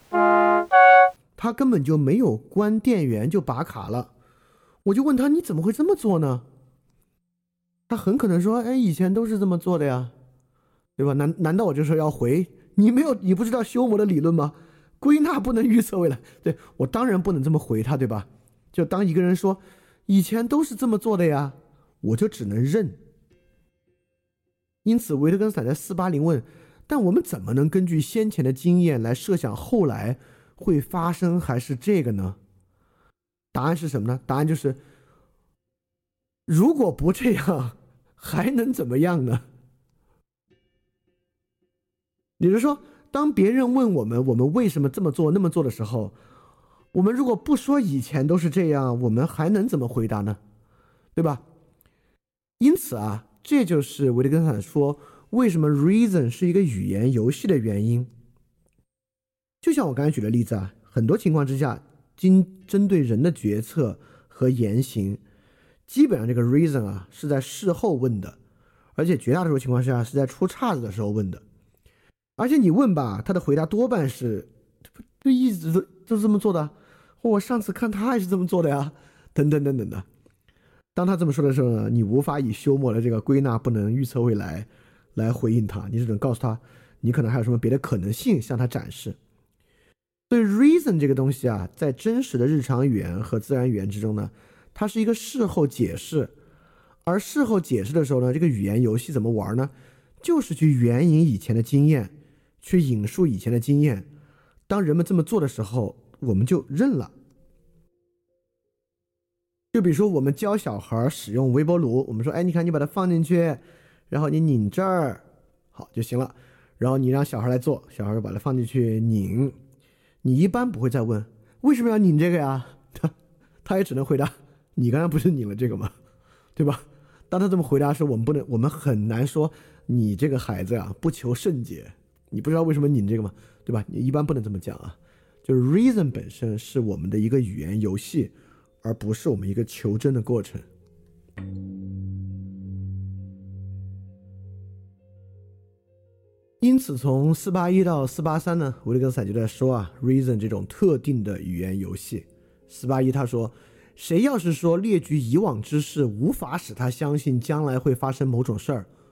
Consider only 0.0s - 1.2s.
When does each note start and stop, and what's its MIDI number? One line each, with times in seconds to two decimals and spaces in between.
0.14 0.59 56
0.14 0.59 65
0.72 1.04 73
0.72 1.04 78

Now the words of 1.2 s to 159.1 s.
他根本就没有关电源就拔卡了，我就问他你怎么会这么做呢？他很可能说，哎，以前都是这么做的呀，对吧？难难道我就说要回你没有，你不知道修谟的理论吗？归纳不能预测未来。对我当然不能这么回他，对吧？就当一个人说以前都是这么做的呀，我就只能认。因此，维特根斯坦在四八零问：但我们怎么能根据先前的经验来设想后来会发生还是这个呢？答案是什么呢？答案就是，如果不这样，还能怎么样呢？也就是说，当别人问我们我们为什么这么做那么做的时候，我们如果不说以前都是这样，我们还能怎么回答呢？对吧？因此啊，这就是维特根斯坦说为什么 reason 是一个语言游戏的原因。就像我刚才举的例子啊，很多情况之下，经针对人的决策和言行，基本上这个 reason 啊是在事后问的，而且绝大多数情况下是在出岔子的时候问的。而且你问吧，他的回答多半是，就一直都都是这么做的。我上次看他也是这么做的呀，等等等等的。当他这么说的时候呢，你无法以休谟的这个归纳不能预测未来来回应他，你只能告诉他，你可能还有什么别的可能性向他展示。所以，reason 这个东西啊，在真实的日常语言和自然语言之中呢，它是一个事后解释。而事后解释的时候呢，这个语言游戏怎么玩呢？就是去援引以前的经验。去引述以前的经验，当人们这么做的时候，我们就认了。就比如说，我们教小孩使用微波炉，我们说：“哎，你看，你把它放进去，然后你拧这儿，好就行了。”然后你让小孩来做，小孩就把它放进去拧。你一般不会再问为什么要拧这个呀？他他也只能回答：“你刚才不是拧了这个吗？对吧？”当他这么回答时，我们不能，我们很难说你这个孩子呀不求甚解。你不知道为什么拧这个吗？对吧？你一般不能这么讲啊。就是 reason 本身是我们的一个语言游戏，而不是我们一个求真的过程。因此，从四八一到四八三呢，维特根斯坦就在说啊，reason 这种特定的语言游戏。四八一他说，谁要是说列举以往之事无法使他相信将来会发生某种事儿，